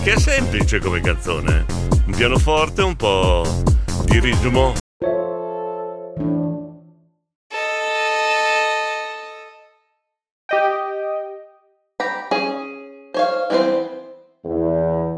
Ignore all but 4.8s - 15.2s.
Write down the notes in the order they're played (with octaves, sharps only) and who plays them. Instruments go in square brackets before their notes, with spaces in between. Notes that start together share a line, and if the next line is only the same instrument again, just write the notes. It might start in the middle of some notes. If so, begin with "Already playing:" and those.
[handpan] F4 [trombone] A4 [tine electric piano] C5 C#5 E5
[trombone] A2 [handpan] E3 D4
[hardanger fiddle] A4 D#5
[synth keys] G4 D#5 G5
[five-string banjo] G4 A#5 B5
C#4 G#4
C5 C#5 F5
E3 B3 C4 D#4 C5
[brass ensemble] E2